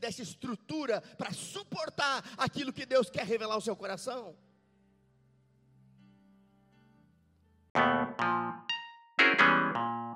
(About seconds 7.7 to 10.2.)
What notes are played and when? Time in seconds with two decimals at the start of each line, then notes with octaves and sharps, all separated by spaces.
7.75 D#2 B2 A3 B3
8.19 A#2 F3
8.69 A#5
9.19 C4 C#4 E4 F#4 G#4 A#4
9.39 E3 G3 G#3 B3 C#4 G#4
9.75 A#2